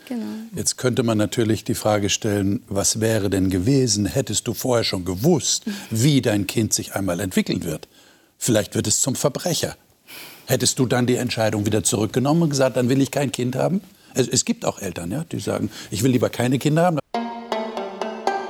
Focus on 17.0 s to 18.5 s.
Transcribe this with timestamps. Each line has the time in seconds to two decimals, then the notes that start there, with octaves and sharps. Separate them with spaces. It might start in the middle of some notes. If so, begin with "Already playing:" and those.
17.14 A#3
17.52 A3
17.77 G3
18.01 A3
18.27 G4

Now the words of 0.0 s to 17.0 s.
Genau. Jetzt könnte man natürlich die Frage stellen, was wäre denn gewesen, hättest du vorher schon gewusst, wie dein Kind sich einmal entwickeln wird? Vielleicht wird es zum Verbrecher. Hättest du dann die Entscheidung wieder zurückgenommen und gesagt, dann will ich kein Kind haben? Es, es, gibt auch Eltern, ja, die sagen, ich will lieber keine Kinder haben, da